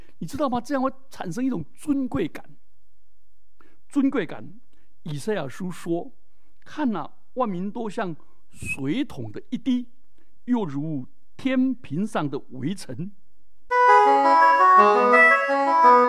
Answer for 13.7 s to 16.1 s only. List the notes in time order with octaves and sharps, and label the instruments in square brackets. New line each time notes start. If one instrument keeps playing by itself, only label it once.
[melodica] B4
G#4
C#4
E4
C#5
F#4
G#3
B3
E5
C#5
C#4
E4
B3